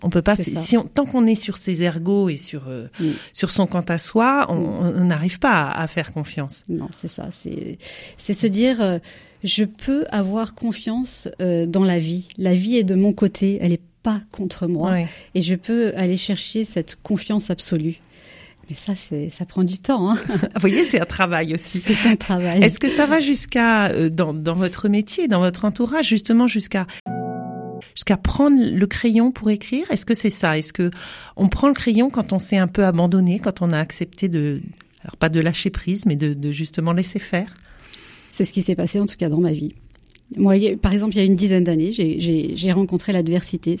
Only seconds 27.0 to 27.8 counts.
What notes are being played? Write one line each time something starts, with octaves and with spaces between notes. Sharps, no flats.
B2 F3 F#3 A3 F#5